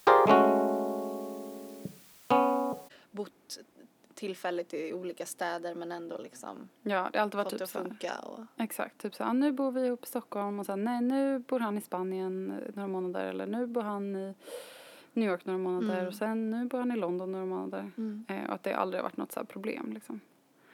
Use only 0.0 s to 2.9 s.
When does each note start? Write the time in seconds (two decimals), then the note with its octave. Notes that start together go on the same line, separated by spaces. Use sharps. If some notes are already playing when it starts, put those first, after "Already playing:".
0.07 F4 G4 G#4 A#4 C5 D5
0.27 G#3 A3 C#4 F#4
2.31 B3 C#4